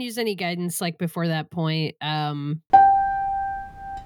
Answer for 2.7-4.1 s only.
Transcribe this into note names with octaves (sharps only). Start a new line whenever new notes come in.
G5